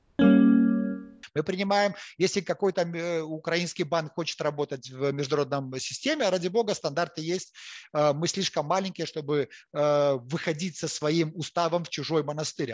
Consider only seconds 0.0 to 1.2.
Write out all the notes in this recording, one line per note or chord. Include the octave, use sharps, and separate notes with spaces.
G3 A#3 C#4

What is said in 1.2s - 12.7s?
Мы принимаем, если какой-то э, украинский банк хочет работать в международном системе, ради бога, стандарты есть. Э, мы слишком маленькие, чтобы выходить со своим уставом в чужой монастырь.